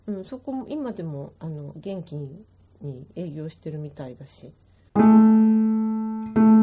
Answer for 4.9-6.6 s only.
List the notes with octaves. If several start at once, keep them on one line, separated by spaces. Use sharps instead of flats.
G#3
A3
A3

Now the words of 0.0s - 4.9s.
うん、そこも今でもあの元気に営業してるみたいだし。へ